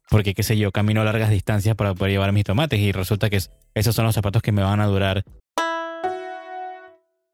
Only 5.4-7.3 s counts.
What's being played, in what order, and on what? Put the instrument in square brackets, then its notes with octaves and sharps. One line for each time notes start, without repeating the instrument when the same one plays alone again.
[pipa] E4
[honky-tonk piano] F#4